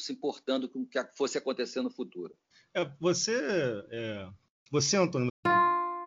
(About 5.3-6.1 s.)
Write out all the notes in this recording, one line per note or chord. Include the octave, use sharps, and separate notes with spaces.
F4